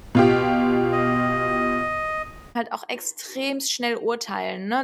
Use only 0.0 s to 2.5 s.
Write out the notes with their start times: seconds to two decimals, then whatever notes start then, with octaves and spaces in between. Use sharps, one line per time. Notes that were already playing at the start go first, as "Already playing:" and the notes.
0.15 B2 F4 G4
0.92 D#5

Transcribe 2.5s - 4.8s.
halt auch extrem schnell urteilen. Ne?